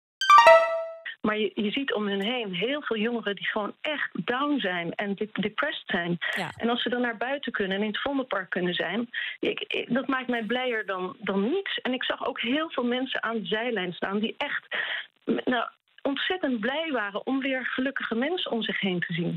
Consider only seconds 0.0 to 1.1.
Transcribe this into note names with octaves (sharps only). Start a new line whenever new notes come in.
G6
D6
A#5
E5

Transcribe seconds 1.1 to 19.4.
Maar je, je ziet om hen heen heel veel jongeren die gewoon echt down zijn en depressed zijn. Ja. En als ze dan naar buiten kunnen en in het Vondelpark kunnen zijn, ik, ik, dat maakt mij blijer dan, dan niets. En ik zag ook heel veel mensen aan de zijlijn staan die echt. Nou, ontzettend blij waren om weer gelukkige mensen om zich heen te zien.